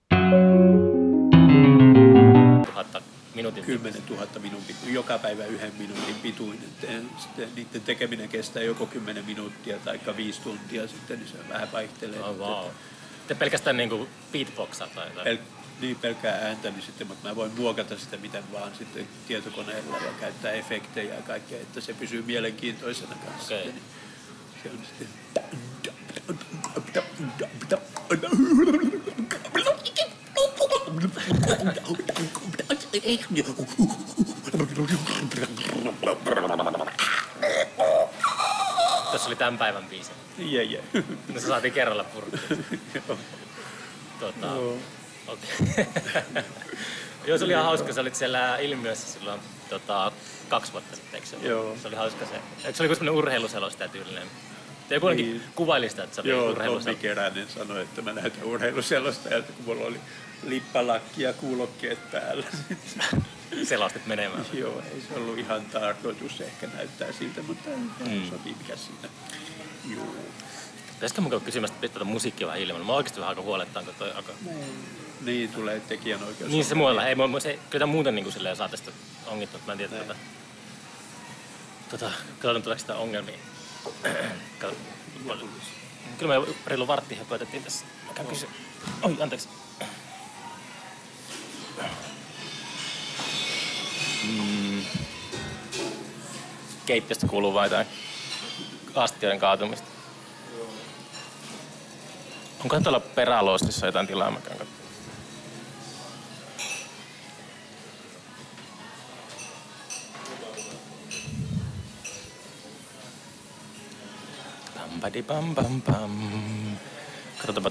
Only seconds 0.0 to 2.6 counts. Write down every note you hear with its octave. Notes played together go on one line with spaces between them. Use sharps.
F#2 F#3 F5
C#5
F4
G#4
C4
D#4
E2 E3 C4
D3
G#4
C#3
C4
C3
A#2 G4
A2 B3
B2 D4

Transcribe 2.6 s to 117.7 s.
000 minuutin 10 000 minuutin, joka päivä yhden minuutin pituinen. Te- Sitten niiden tekeminen kestää joko 10 minuuttia tai 5 tuntia sitten, niin se vähän vaihtelee. Oh, wow. te pelkästään niinku beatboxaa tai jotain? Pel- niin pelkää ääntä, niin sitten, mutta mä voin muokata sitä miten vaan sitten tietokoneella ja käyttää efektejä ja kaikkea, että se pysyy mielenkiintoisena kanssa. Okei. Niin Se on sitten... Tässä oli tämän päivän biisi. Jee, jee. No se saatiin kerralla purkkiin. Tota, Joo. okei. Joo, se oli ihan hauska. Sä olit siellä ilmiössä silloin tota, kaksi vuotta sitten, eikö se ollut? Joo. Se oli hauska se. Eikö se oli semmoinen urheiluselostaja tyylinen? Te joku Niin. kuvaili sitä, että se oli Joo, Tommi urheiluselostaja. Keränen sanoi, että mä näytän urheiluselosta, ja kun mulla oli lippalakki ja kuulokkeet päällä. Selostit menemään. Joo, ei se ollut ihan tarkoitus ehkä näyttää siltä, mutta Mm. sopii mikä siinä. Joo. Pitäisikö mun kysymässä että tätä musiikkia vähän ilman? Mä oikeasti vähän alkoi huolettaa, kun toi alkoi... Niin tulee tekijänoikeus. Niin se muualla. Ei, mua- se, kyllä muuten niin kuin silleen saa tästä ongittua, mä en tiedä tätä. Tota, katsotaan tuleeko sitä ongelmia. Kyllä me reilu vartti höpötettiin tässä. Mä käyn kysy. Oi, anteeksi. Mm. Keittiöstä kuuluu vai jotain astioiden kaatumista. Onkohan tuolla peräloostissa jotain tilaa? Mä käyn katsomaan. Pam pam pam pam. Katsotaanpa